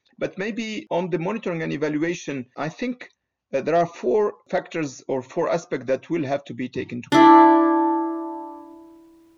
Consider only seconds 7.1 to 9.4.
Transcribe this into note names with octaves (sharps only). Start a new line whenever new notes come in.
D4 E4